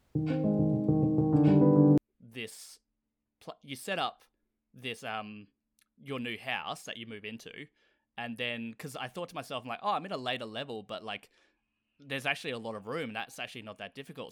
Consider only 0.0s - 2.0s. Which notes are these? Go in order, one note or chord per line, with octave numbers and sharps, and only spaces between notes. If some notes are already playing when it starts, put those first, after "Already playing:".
D#3
C4
G#3
D#3
D#3
D#3
D#3
D#3
D3
G3
B3
D3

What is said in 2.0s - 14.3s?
this, pl- you set up this um, your new house that you move into, and then because I thought to myself, I'm like, oh, I'm in a later level, but like, there's actually a lot of room, that's actually not that difficult.